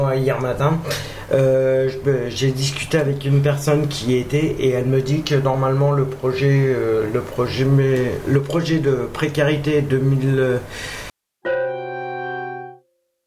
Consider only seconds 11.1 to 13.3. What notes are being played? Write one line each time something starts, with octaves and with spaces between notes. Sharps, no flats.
C3 F4 F#4 C5 C#5 G5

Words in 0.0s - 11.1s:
hier matin, euh, ben, j'ai discuté avec une personne qui y était et elle me dit que normalement le projet, euh, le projet, mais le projet de précarité 2000